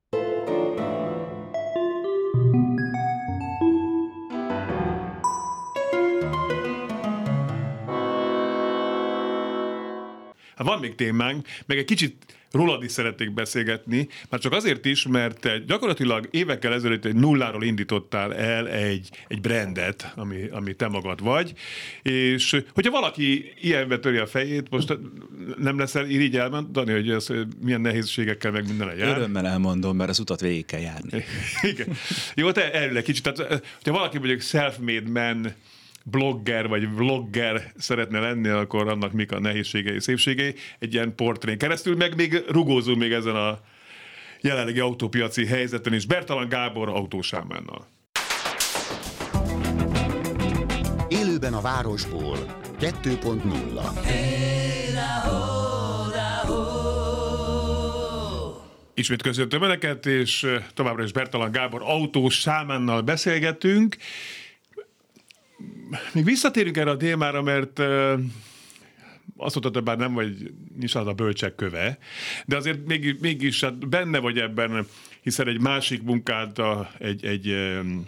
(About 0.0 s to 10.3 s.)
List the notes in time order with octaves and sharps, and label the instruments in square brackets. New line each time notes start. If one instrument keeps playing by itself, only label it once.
[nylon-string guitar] E4 F4 A4 B4 C5
D#3 F3 F#3 A#3 D4 D#4
D2 G#2 E3 F4 F#4 E5
[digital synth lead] E5
F4
G4
B2
B3
G#6
F#5
F#2
A5
E4
[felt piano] B3 E4 G4
G2 B4
D#1 F3 F#3
[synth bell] B5
[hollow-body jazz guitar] C#5
F4
D#2
C6
B4
B3
A3
G#3
C#3
A2
[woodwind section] G#2 B2 A3 C4 E4 F#4